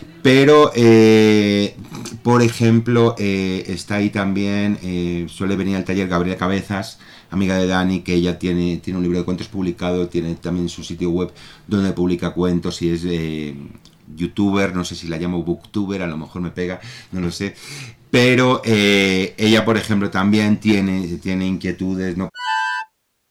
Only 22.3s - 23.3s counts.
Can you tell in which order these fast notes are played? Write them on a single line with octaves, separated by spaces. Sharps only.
F#6 B5 G6 A5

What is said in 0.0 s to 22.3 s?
pero eh, por ejemplo, eh, está ahí también, eh, suele venir al taller Gabriela Cabezas, amiga de Dani, que ella tiene, tiene un libro de cuentos publicado, tiene también su sitio web donde publica cuentos y es youtuber, no sé si la llamo booktuber, a lo mejor me pega, no lo sé. Pero eh, ella, por ejemplo, también tiene, tiene inquietudes, ¿no?